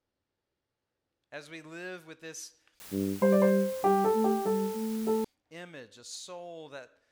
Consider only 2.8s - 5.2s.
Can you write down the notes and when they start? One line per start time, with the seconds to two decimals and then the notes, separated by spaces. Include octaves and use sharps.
2.92 G2
3.22 G3 C5
3.32 D5
3.42 C5
3.84 G3 G4
4.04 A4
4.14 A3
4.24 G4
4.45 G3 A4
4.75 A3
5.07 A4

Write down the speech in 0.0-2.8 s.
As we live with this